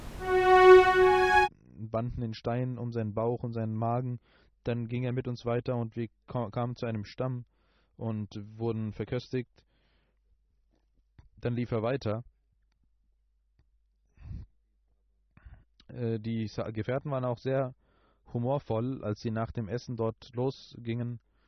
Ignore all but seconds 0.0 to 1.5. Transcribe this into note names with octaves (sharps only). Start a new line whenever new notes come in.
F#4
G#5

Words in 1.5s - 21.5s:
banden den Stein um seinen Bauch und seinen Magen. Dann ging er mit uns weiter und wir kamen zu einem Stamm und wurden verköstigt. Dann lief er weiter. Äh, die Gefährten waren auch sehr humorvoll, als sie nach dem Essen dort losgingen